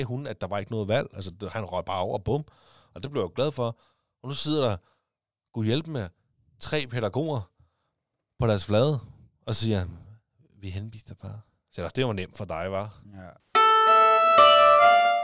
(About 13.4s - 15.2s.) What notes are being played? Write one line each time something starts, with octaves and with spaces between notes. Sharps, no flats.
A4
E5
D5
F5